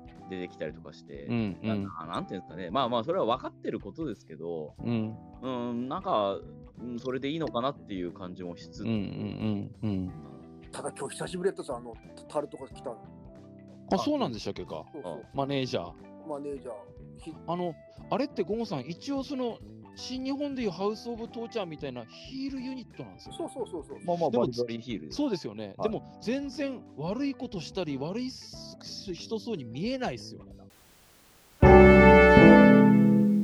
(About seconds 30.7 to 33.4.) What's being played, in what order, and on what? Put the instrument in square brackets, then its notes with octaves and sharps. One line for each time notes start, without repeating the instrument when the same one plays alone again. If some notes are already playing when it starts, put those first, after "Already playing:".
[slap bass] C2 [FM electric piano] F#3 G4 [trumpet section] D4 A4
[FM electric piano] C3 E3 [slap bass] G#3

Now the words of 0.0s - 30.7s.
出てきたりとかして、うんうなんなんていうんですかね、まあまあ、それは分かってることですけど、うん。うん、なんか、うんそれでいいのかなっていう感じもしつつ、うんうんうんうん。ただ今日久しぶりだったさ、あのタルとか来たの。あそうなんでしたっけか。そうそう。マネージャー。マネージャー。ひあのあれってゴンさん一応その新日本でいうハウス・オブ・トーチャーみたいなヒールユニットなんですよ。そうそうそうそう。まあまあ、でもバリバリヒールです。そうですよね、はい。でも全然悪いことしたり悪い人そうに見えないですよね。